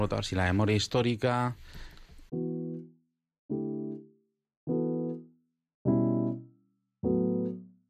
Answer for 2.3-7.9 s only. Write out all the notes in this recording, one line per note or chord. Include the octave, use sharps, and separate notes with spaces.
E3 B3 F#4
D3 A3 E4 G4
E3 B3 F#4 A4
B2 G3 C#4 E4
A2 F#3 B3 F#4 A4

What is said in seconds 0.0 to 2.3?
Por si la memoria histórica,